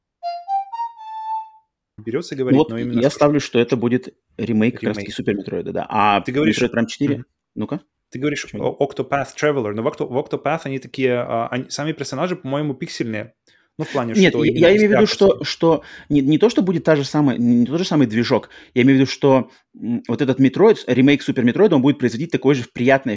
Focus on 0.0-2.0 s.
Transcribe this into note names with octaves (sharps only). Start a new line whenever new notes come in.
F5
G5
A#5
A5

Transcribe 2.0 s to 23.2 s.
берется говорить. Вот но именно я ставлю, что это будет ремейк, ремейк. как раз-таки Супер Метроида, да. А ты говоришь... Metroid Prime 4? Mm-hmm. Ну-ка. Ты говоришь Octopath Traveler, но в Octopath они такие, а, они, сами персонажи, по-моему, пиксельные. Ну, в плане, Нет, что... я, я имею в виду, что, что не, не то, что будет та же самая, не тот же самый движок. Я имею в виду, что вот этот Metroid, ремейк Супер Метроида, он будет производить такое же приятное